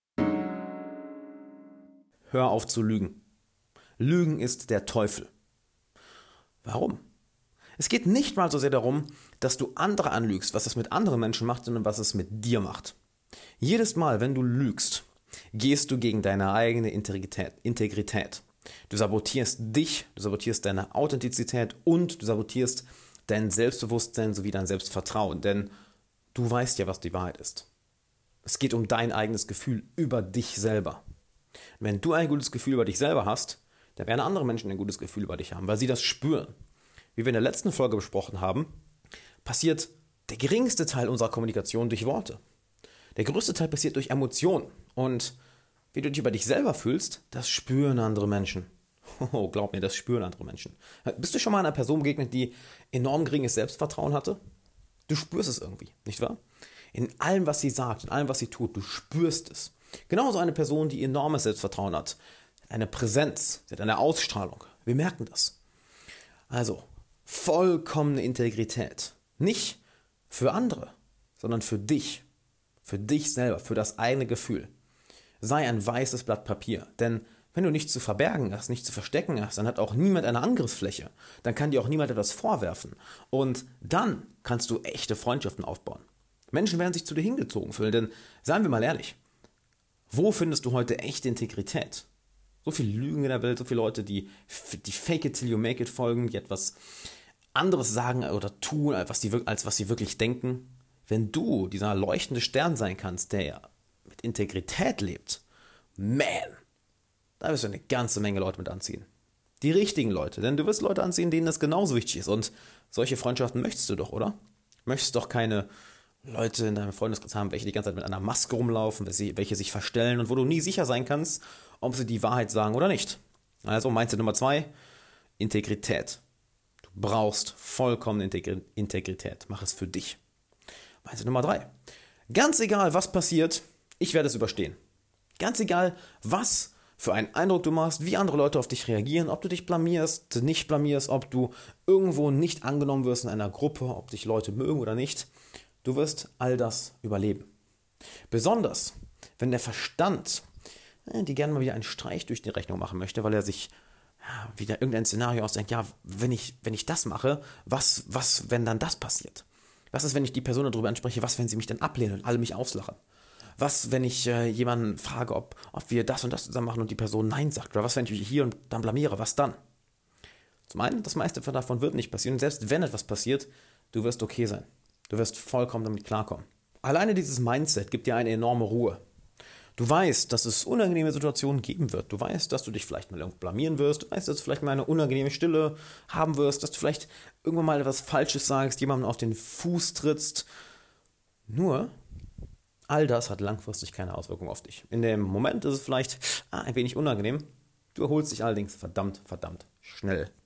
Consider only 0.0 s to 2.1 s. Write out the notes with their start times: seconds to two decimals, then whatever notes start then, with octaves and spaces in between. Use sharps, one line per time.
0.18 D3 F#3 G#3 C#4 D#4 F#4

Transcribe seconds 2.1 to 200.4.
hör auf zu lügen. Lügen ist der Teufel. Warum? Es geht nicht mal so sehr darum, dass du andere anlügst, was es mit anderen Menschen macht, sondern was es mit dir macht. Jedes Mal, wenn du lügst, gehst du gegen deine eigene Integrität. Integrität. Du sabotierst dich, du sabotierst deine Authentizität und du sabotierst dein Selbstbewusstsein sowie dein Selbstvertrauen, denn du weißt ja, was die Wahrheit ist. Es geht um dein eigenes Gefühl über dich selber. wenn du ein gutes Gefühl über dich selber hast, dann werden andere Menschen ein gutes Gefühl über dich haben, weil sie das spüren wie wir in der letzten Folge besprochen haben, passiert der geringste Teil unserer Kommunikation durch Worte. Der größte Teil passiert durch Emotionen. Und wie du dich über dich selber fühlst, das spüren andere Menschen. Oh, glaub mir, das spüren andere Menschen. Bist du schon mal einer Person begegnet, die enorm geringes Selbstvertrauen hatte? Du spürst es irgendwie, nicht wahr? In allem, was sie sagt, in allem, was sie tut, du spürst es. Genauso eine Person, die enormes Selbstvertrauen hat. Eine Präsenz, sie hat eine Ausstrahlung. Wir merken das. Also, vollkommene Integrität. Nicht für andere, sondern für dich. Für dich selber, für das eigene Gefühl. Sei ein weißes Blatt Papier. Denn wenn du nichts zu verbergen hast, nichts zu verstecken hast, dann hat auch niemand eine Angriffsfläche. Dann kann dir auch niemand etwas vorwerfen. Und dann kannst du echte Freundschaften aufbauen. Menschen werden sich zu dir hingezogen fühlen, denn seien wir mal ehrlich, wo findest du heute echte Integrität? So viel Lügen in der Welt, so viele Leute, die, die Fake it till you make it folgen, die etwas anderes sagen oder tun, als was, sie, als was sie wirklich denken. Wenn du dieser leuchtende Stern sein kannst, der mit Integrität lebt, man, da wirst du eine ganze Menge Leute mit anziehen. Die richtigen Leute, denn du wirst Leute anziehen, denen das genauso wichtig ist. Und solche Freundschaften möchtest du doch, oder? Möchtest doch keine Leute in deinem Freundeskreis haben, welche die ganze Zeit mit einer Maske rumlaufen, welche sich verstellen und wo du nie sicher sein kannst, ob sie die Wahrheit sagen oder nicht. Also Mindset Nummer zwei, Integrität. Brauchst vollkommene Integrität. Mach es für dich. Mindset Nummer drei. Ganz egal, was passiert, Ich werde es überstehen. Ganz egal, was für einen Eindruck du machst, wie andere Leute auf dich reagieren, ob du dich blamierst, nicht blamierst, ob du irgendwo nicht angenommen wirst in einer Gruppe, ob dich Leute mögen oder nicht. Du wirst all das überleben. Besonders, wenn der Verstand äh, die gerne mal wieder einen Streich durch die Rechnung machen möchte, weil er sich wieder irgendein Szenario ausdenkt, ja, wenn ich, wenn ich das mache, was, was, wenn dann das passiert? Was ist, wenn ich die Person darüber anspreche, was, wenn sie mich dann ablehnen und alle mich auslachen? Was, wenn ich äh, jemanden frage, ob, ob wir das und das zusammen machen und die Person Nein sagt? Oder was, wenn ich hier und dann blamiere? Was dann? Zum einen, das meiste davon wird nicht passieren. Und selbst wenn etwas passiert, du wirst okay sein. Du wirst vollkommen damit klarkommen. Alleine dieses Mindset gibt dir eine enorme Ruhe. Du weißt, dass es unangenehme Situationen geben wird. Du weißt, dass du dich vielleicht mal blamieren wirst. Du weißt, dass du vielleicht mal eine unangenehme Stille haben wirst, dass du vielleicht irgendwann mal etwas Falsches sagst, jemandem auf den Fuß trittst. Nur, all das hat langfristig keine Auswirkung auf dich. In dem Moment ist es vielleicht ah, ein wenig unangenehm. Du erholst dich allerdings verdammt, verdammt schnell